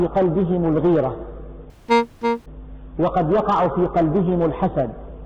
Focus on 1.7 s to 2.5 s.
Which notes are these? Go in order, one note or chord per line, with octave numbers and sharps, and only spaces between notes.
A#3
A#3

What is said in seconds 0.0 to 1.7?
في قلبهم الغيرة